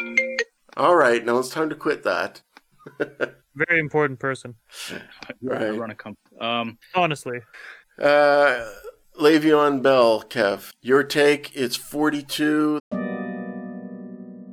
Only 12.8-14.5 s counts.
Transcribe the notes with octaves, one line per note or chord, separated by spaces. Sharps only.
F#3 G3 A#3 B3 D5 D#5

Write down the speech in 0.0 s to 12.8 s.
All right, now it's time to quit that. Very important person, I Right. run a company. Um, honestly. Uh, Le'Veon Bell, Kev. Your take? It's forty-two.